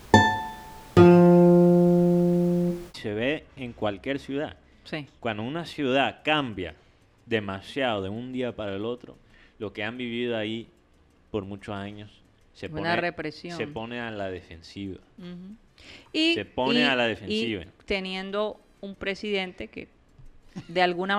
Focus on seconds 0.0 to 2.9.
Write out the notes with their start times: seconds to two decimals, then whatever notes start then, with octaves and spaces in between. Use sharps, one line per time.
0.14 A5
0.97 F3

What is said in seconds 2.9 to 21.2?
se ve en cualquier ciudad, Sí. cuando una ciudad cambia demasiado de un día para el otro, lo que han vivido ahí por muchos años se Una pone, represión. se pone a la defensiva. Y, Se pone y- a la y defensiva. teniendo un presidente que de alguna